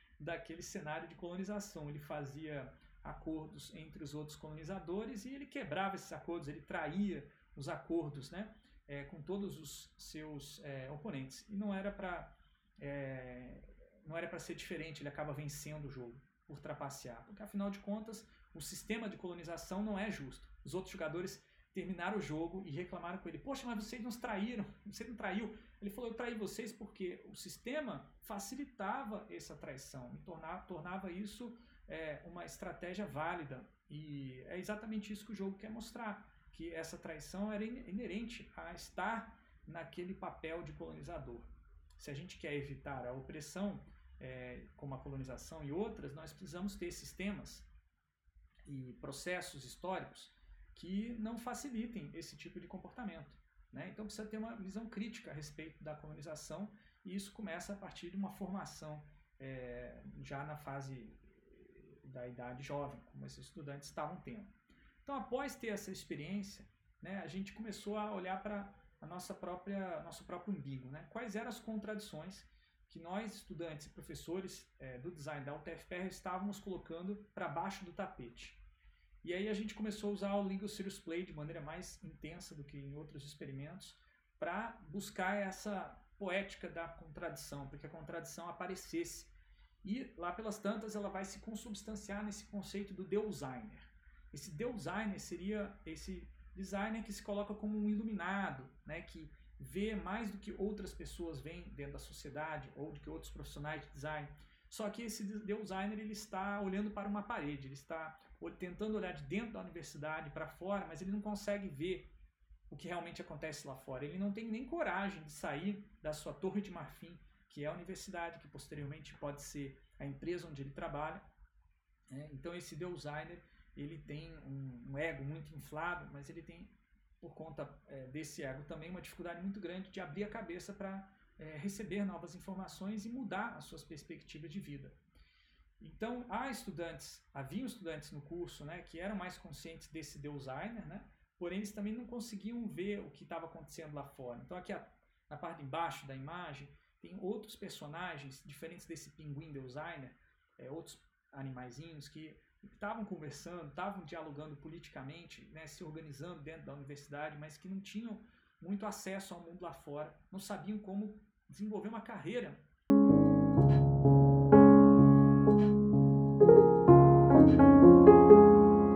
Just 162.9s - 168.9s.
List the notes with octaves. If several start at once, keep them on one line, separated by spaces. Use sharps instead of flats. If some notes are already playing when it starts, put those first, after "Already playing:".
Already playing: G#3 C#4
G#1
C#2
C#3
G#3 C#4
C#2
G#3
C#3
F3 G#4
A#4
G#4
C#2 F4
C#4
F2 D#4
C#4
F3 F4
G#4
G#3 G#4